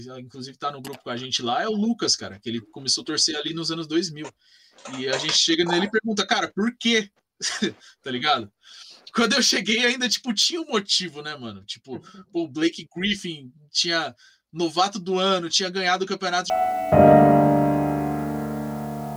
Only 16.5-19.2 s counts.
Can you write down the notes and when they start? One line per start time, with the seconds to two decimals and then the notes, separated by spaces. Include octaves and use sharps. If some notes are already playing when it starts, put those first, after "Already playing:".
Already playing: E5 F#5
16.92 D2 D3 G3 A#3 D#5 F5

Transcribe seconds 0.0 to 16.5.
inclusive tá no grupo com a gente lá, é o Lucas, cara, que ele começou a torcer ali nos anos 2000. E a gente chega nele e pergunta, cara, por quê? tá ligado? Quando eu cheguei, ainda, tipo, tinha um motivo, né, mano? Tipo, o Blake Griffin tinha novato do ano, tinha ganhado o campeonato